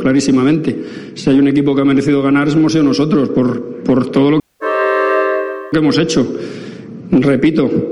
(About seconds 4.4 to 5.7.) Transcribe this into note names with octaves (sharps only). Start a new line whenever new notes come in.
D#4 G4 A4 C5 C#5 D#5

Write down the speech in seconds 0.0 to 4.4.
clarísimamente. Si hay un equipo que ha merecido ganar, hemos sido nosotros, por, por todo lo